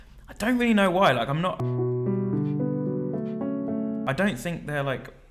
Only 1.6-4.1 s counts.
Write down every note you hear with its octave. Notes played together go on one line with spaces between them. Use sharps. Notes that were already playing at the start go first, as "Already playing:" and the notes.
Already playing: B2 E4
F#4
G3
D3
B3
F#3
A3
C#4
A3